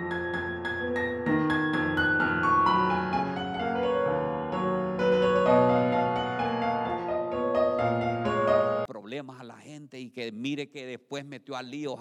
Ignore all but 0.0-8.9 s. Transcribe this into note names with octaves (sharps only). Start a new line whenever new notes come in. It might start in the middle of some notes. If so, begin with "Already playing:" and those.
Already playing: F2 F3 A#6
G#6
F2 G#6
G#6
B3
A#6
D#3 A#6
G#6
F2 G#6
F#6
F2 F6
C#6
F#3 B5
G#5
C#3 G#5
F#5
F#5
A#3 F5
B4
C#5
D#2
F#3 C#5
F#3 B4
B4
C#5
C#5
B2 D#5
F5
B2 F5
F#5
A#3 G#5
F5
F3 F5
D#5
B3 C#5
D#5
A#2 F5
F5
G#3 C#5
D#5